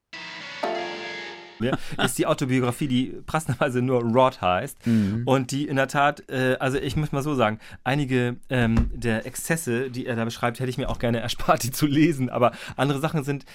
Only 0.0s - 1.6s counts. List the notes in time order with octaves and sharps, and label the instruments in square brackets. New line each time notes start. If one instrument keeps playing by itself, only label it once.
[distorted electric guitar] D#3 E4
C#4 D4
[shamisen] F3 G3 A3
[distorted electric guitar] G#4 A#4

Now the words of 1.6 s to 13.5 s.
mir, ist die Autobiografie, die passenderweise nur Rod heißt mhm. und die in der Tat, äh, also ich muss mal so sagen, einige ähm, der Exzesse, die er da beschreibt, hätte ich mir auch gerne erspart, die zu lesen, aber andere Sachen sind